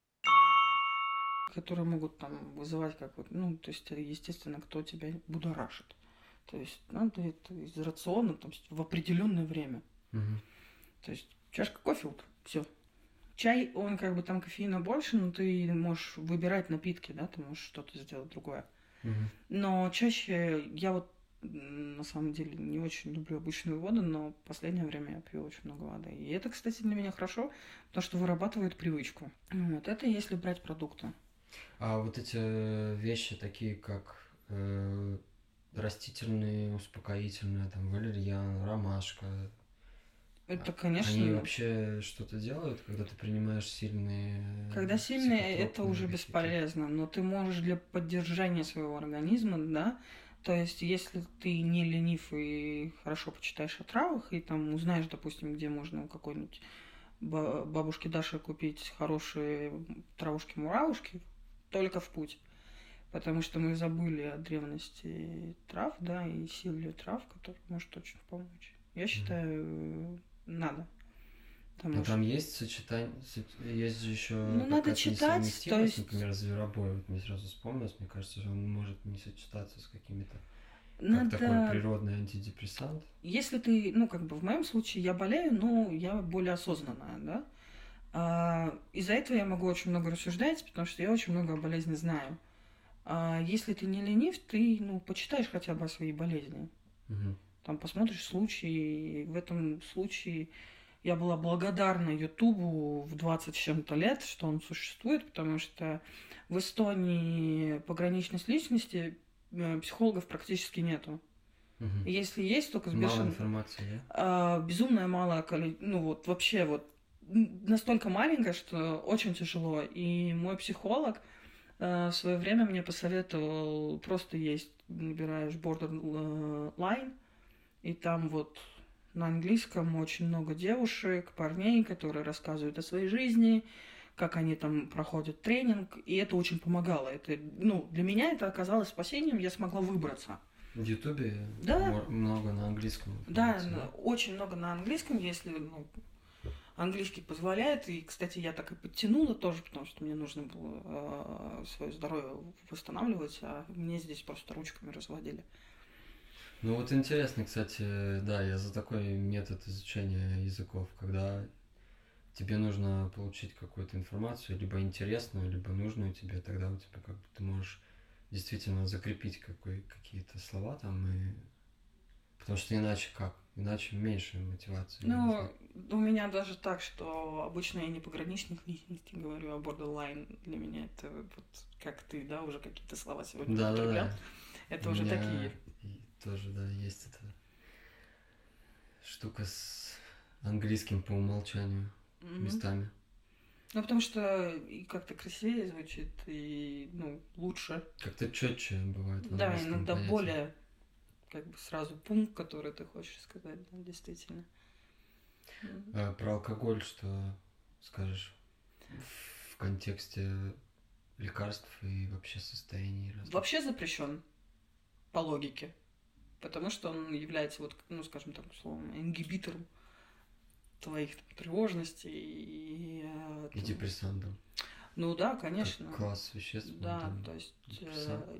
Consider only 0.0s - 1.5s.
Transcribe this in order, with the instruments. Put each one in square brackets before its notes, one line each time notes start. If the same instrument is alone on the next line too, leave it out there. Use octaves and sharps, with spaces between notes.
[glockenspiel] C#6 E6 C#7 F7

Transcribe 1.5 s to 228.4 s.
которые могут там вызывать как вот, ну, то есть, естественно, кто тебя будоражит. То есть надо это из рациона есть, в определенное время. Мгм. То есть чашка кофе утром, все. Чай, он как бы там кофеина больше, но ты можешь выбирать напитки, да, ты можешь что-то сделать другое. Мгм. Но чаще я вот на самом деле не очень люблю обычную воду, но в последнее время я пью очень много воды. И это, кстати, для меня хорошо, потому что вырабатывает привычку. Вот это если брать продукты. А вот эти вещи, такие как э, растительные, успокоительные, там, валерьян, ромашка, Это, конечно, Они вообще что-то делают, когда ты принимаешь сильные... Когда сильные, это уже бесполезно. Но ты можешь для поддержания своего организма, да, то есть если ты не ленив и хорошо почитаешь о травах, и там узнаешь, допустим, где можно у какой-нибудь ба- бабушки Даши купить хорошие травушки-муравушки, только в путь. Потому что мы забыли о древности трав, да, и силе трав, который может очень помочь. Я считаю, надо. Потому Но что- там есть сочетание, со- есть же еще Ну, надо читать, то есть- например, зверобой, вот мне сразу вспомнилось, мне кажется, что он может не сочетаться с какими-то, надо... как такой природный антидепрессант. Если ты, ну, как бы в моем случае я болею, но я более осознанная, да. А, из-за этого я могу очень много рассуждать, потому что я очень много о болезни знаю. А если ты не ленив, ты, ну, почитаешь хотя бы о своей болезни. Мгм. Там посмотришь случаи. И в этом случае я была благодарна Ютубу в 20 с чем-то лет, что он существует, потому что в Эстонии пограничность личности э, психологов практически нету. Мгм. Если есть, только с Мало бешеным... информации, да? А, безумное малое количество, ну вот вообще вот настолько маленькое, что очень тяжело. И мой психолог э, в свое время мне посоветовал просто есть, набираешь borderline, и там вот на английском очень много девушек, парней, которые рассказывают о своей жизни, как они там проходят тренинг, и это очень помогало. Это, ну, для меня это оказалось спасением, я смогла выбраться. В Ютубе Да. много на английском. Да, на- очень много на английском, если ну, английский позволяет. И, кстати, я так и подтянула тоже, потому что мне нужно было свое здоровье восстанавливать, а мне здесь просто ручками разводили. Ну вот интересно, кстати, да, я за такой метод изучения языков, когда тебе нужно получить какую-то информацию, либо интересную, либо нужную тебе, тогда у тебя как бы ты можешь действительно закрепить какой, какие-то слова там и потому что иначе как? Иначе меньше мотивации. Ну, у меня даже так, что обычно я не пограничных личностей говорю, а borderline для меня это вот как ты, да, уже какие-то слова сегодня да, да, употреблял. да. Это У уже такие. тоже, да, есть эта штука с английским по умолчанию местами. Ну, потому что и как-то красивее звучит, и, ну, лучше. Как-то четче бывает. Да, иногда более как бы сразу пункт, который ты хочешь сказать, да, действительно. А про алкоголь что скажешь в контексте лекарств и вообще состояний разных? Вообще запрещен по логике, потому что он является вот, ну, скажем так, условно, ингибитором твоих там, тревожностей и... э, И депрессантом. Ну да, Как конечно. класс веществ. ну, Да, там, то есть, э,